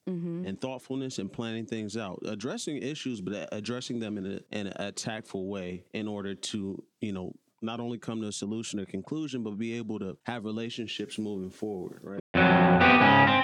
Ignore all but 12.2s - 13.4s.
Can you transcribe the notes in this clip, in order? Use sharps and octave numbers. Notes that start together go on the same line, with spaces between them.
F2 F#3
B3 C4 G4
G#2 C#3 C#4
C4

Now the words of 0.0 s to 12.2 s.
and thoughtfulness and planning things out, addressing issues, but addressing them in a, in a tactful way in order to, you know, not only come to a solution or conclusion, but be able to have relationships moving forward, right?